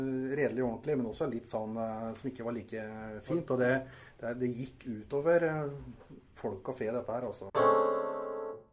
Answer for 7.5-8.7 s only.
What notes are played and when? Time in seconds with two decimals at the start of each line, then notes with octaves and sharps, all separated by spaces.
7.55 D3 G#3 A3 C4 C#4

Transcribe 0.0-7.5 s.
redelig ordentlig, men også litt sånn eh, som ikke var like fint. Og det, det, det gikk utover eh, folk og fe, dette her, også.